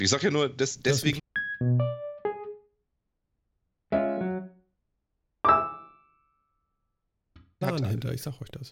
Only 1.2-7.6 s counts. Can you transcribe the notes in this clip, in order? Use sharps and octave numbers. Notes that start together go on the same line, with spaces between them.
G#6
B2
D5
G#4
G#3 C#4 F4 E5
F#3
D6 E6